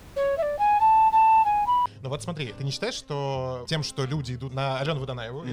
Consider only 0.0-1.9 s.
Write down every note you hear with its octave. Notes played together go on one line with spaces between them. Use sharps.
C#5
E5
D5
G#5
A5
A5
G#5
B5